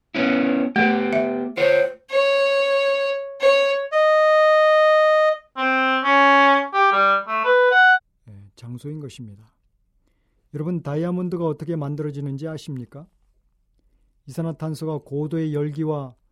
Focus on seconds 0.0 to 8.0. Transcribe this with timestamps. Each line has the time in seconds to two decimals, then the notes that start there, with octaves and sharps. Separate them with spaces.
0.15 B3 C#4 E4
0.76 A3 B3 G4
1.13 E5
1.57 F4 C5 C#5
2.11 C#5
3.41 C#5
3.92 D#5
5.57 C4
6.04 C#4
6.74 G4
6.93 G3
7.28 A3
7.44 B4
7.71 F#5